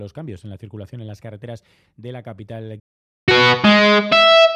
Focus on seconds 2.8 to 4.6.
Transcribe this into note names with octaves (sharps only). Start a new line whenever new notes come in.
F#4 B4
G#3
E5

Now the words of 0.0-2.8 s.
los cambios en la circulación en las carreteras de la capital